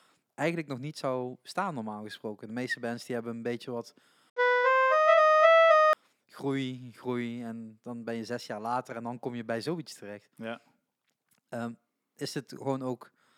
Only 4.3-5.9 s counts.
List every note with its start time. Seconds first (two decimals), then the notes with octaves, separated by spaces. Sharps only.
4.38 B4
4.64 C5
4.91 D#5
5.07 E5
5.17 D#5
5.43 E5
5.70 D#5